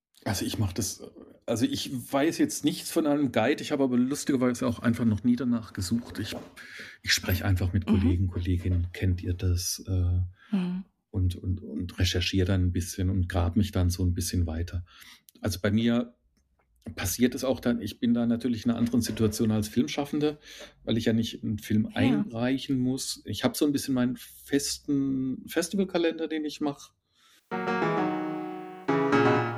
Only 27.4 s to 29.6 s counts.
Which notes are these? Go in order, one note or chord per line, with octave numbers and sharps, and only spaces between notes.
F#3 A#3
F#3 A#3
E3 G#3
D#3 F#3
C#3 E3
A#2 C#3
B2
A#2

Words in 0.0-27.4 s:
Also ich mache das, also ich weiß jetzt nichts von einem Guide, ich habe aber lustigerweise auch einfach noch nie danach gesucht. Ich, ich spreche einfach mit mhm. Kollegen. Kolleginnen, kennt ihr das? Äh, mhm. und, und, und recherchiere dann ein bisschen und grab mich dann so ein bisschen weiter. Also bei mir passiert es auch dann, ich bin da natürlich in einer anderen Situation als Filmschaffende, weil ich ja nicht einen Film ja. einreichen muss. Ich habe so ein bisschen meinen festen Festivalkalender, den ich mache.